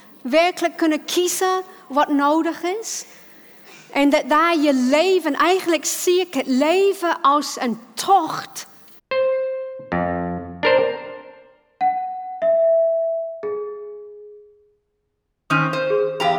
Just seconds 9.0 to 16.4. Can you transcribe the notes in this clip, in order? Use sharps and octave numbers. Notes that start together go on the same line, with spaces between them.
C5
F2
D4 A#4 C5
F#5
E5
G#4
D#3 C4 C#4 D#6 G6 D#7
C5
G#4
E2 G4 F5 A#5 F7